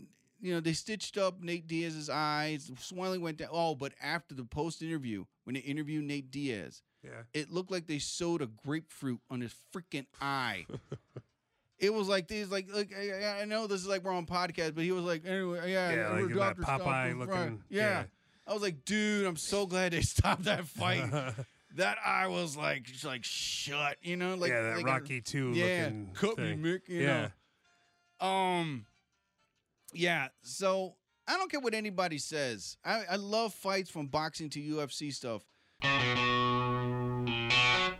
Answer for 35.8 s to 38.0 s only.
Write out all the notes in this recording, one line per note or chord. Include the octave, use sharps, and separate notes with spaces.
C#3
B2
B2
A#2
B2
F#3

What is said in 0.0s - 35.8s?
you know they stitched up Nate Diaz's eyes. The swelling went down. Oh, but after the post interview, when they interviewed Nate Diaz, Yeah. it looked like they sewed a grapefruit on his freaking eye. it was like these, like, like I, I know this is like we're on podcast, but he was like, anyway, yeah, Yeah, like stuff Popeye looking- Yeah. yeah. I was like, dude, I'm so glad they stopped that fight. that I was like, just like shut, you know, like yeah, that like Rocky Two yeah, looking cut thing. me, Mick. You yeah. know. Um. Yeah. So I don't care what anybody says. I, I love fights from boxing to UFC stuff,